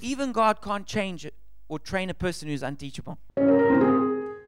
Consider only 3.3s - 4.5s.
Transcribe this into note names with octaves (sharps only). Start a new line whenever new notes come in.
C#4
A#4
A#4
C4
G#4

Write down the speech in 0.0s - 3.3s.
Even God can't change it or train a person who's unteachable.